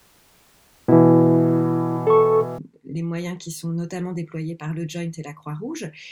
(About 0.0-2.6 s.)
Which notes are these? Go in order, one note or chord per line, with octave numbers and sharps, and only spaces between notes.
B2 E3 E4
A4 C#6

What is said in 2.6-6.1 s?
les moyens qui sont notamment déployés par le Joint et la Croix-Rouge.